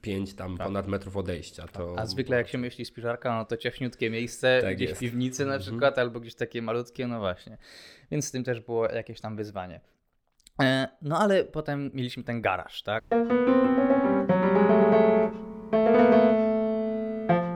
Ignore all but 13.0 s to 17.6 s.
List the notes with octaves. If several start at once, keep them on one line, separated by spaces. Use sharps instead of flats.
A#3
B3
C4
C4
C#4
C#4
G3
F#3
G3
G#3
A3
G#3
A3
A3
A#3
B3
A#3
A3
F3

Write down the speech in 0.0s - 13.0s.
5 tam ponad metrów odejścia. To A zwykle jak się myśli spiżarka, no to ciaśniutkie miejsce, Tak gdzieś jest. w piwnicy na przykład, albo gdzieś takie malutkie, no właśnie. Więc z tym też było jakieś tam wyzwanie. E, no ale potem mieliśmy ten garaż, tak?